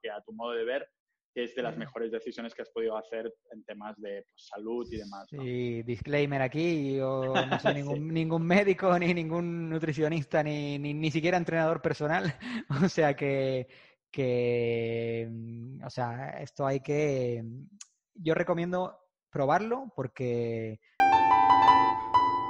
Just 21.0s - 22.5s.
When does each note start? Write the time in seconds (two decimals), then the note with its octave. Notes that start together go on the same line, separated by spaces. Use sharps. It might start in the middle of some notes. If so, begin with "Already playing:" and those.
Already playing: G5
21.12 A5
21.31 B5
21.50 B5
21.62 A5
21.68 B5
22.14 B5